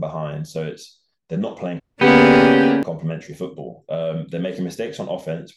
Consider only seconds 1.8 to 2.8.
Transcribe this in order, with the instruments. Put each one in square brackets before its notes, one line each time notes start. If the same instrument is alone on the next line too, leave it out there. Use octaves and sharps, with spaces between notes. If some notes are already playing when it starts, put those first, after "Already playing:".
[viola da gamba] D3 A#3 G#4 [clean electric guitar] B3 [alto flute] C#4 [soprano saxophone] G4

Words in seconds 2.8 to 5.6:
complementary football. Um, they're making mistakes on offense,